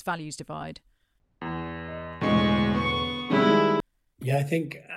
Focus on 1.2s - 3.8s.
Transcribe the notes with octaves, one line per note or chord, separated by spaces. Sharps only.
E2
D#5
E1 A1 D2 D3 G#3 C#6
B3 C#6
D#3 G3 G#3 E4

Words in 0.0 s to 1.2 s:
values divide?